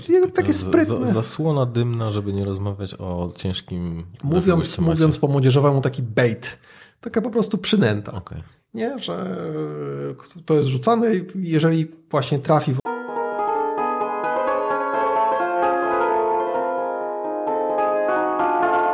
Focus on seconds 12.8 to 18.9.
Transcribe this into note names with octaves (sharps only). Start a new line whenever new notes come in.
B3 A#4
G#3
A#4
G#3
G#4
A4
D4
B3 G#4
G#3 G#4
G#3 B4
C5
D4 C#5
C#4 C#5
A3 C5
C#5
A3
C5
F4
C#4 G#4
A3 C5
B4
A#4
A3 A4
F4
C5
B4
C4 A#4
G#3
G#3
D#4
C4 A4
G#3
G#4
G#3
F#4
D#4
D4 F4
A3 F4